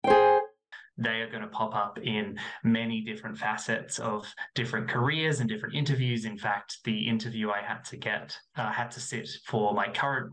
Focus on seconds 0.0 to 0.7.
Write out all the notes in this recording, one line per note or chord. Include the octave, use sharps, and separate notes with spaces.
G#4 C5 G5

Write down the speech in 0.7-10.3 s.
they are going to pop up in many different facets of different careers and different interviews. In fact, the interview I had to get, uh, had to sit for my current